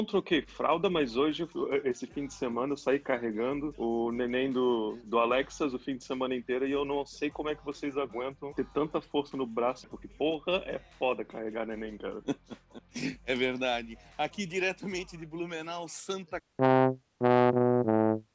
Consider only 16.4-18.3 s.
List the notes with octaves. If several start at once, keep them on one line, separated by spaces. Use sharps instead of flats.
C3
B2
B2
A2